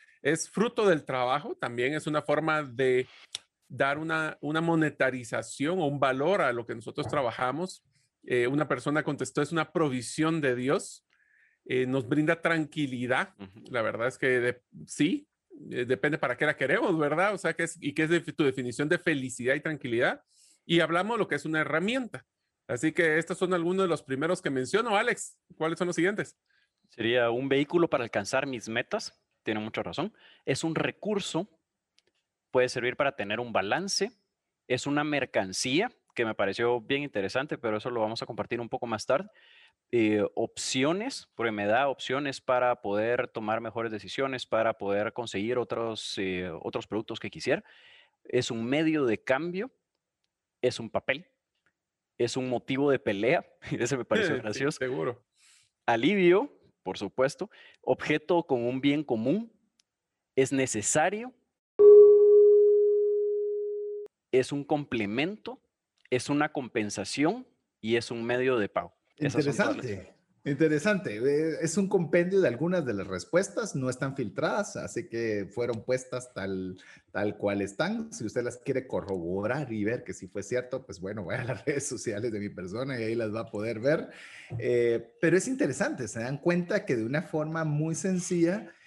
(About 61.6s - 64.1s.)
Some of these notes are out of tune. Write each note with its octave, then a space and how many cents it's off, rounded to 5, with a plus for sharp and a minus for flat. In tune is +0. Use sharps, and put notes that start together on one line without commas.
G#4 -5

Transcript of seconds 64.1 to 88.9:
es un complemento, es una compensación y es un medio de pago. Interesante. Interesante. Eh, es un compendio de algunas de las respuestas, no están filtradas, así que fueron puestas tal, tal cual están. Si usted las quiere corroborar y ver que sí fue cierto, pues bueno, vaya a las redes sociales de mi persona y ahí las va a poder ver. Eh, pero es interesante, se dan cuenta que de una forma muy sencilla,